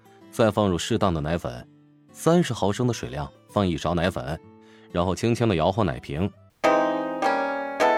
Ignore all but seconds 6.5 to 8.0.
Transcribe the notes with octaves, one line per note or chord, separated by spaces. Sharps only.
E3 G#3 C4 D#4
G3 A#3 C#4
G#3 B3 E4 A4